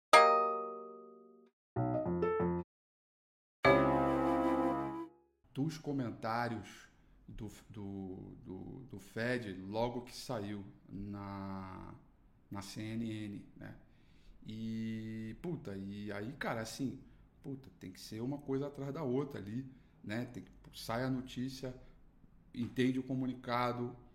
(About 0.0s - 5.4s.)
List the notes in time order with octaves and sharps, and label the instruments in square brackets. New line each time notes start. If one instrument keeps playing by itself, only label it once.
[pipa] F#3 A#3 G4 D#5
[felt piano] B1
D#5
F2
A4
F2
[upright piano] C#2 [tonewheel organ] C4 [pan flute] E4 [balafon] G4 C#5 E5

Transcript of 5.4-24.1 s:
dos comentários do, do, do, do Fed logo que saiu na, na CNN, né? E, puta, e aí, cara, assim, puta, tem que ser uma coisa atrás da outra ali, né? Tem que, sai a notícia, entende o comunicado,